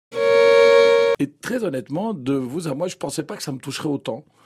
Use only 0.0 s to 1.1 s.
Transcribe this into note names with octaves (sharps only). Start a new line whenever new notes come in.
A#4 C#5